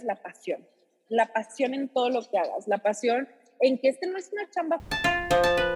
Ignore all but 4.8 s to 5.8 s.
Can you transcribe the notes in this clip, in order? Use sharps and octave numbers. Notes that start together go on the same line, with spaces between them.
A5
F4
F3
A5
B4